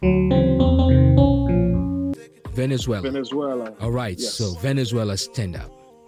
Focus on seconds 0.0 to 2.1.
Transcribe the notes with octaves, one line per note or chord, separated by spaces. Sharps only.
D2 F#3
C#3 E3 C4
E2 C4
C4
C3 D#3
B1 C#4
A#2 F3
F2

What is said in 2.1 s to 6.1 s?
Venezuela. Venezuela. All right, yes. so Venezuela stand up.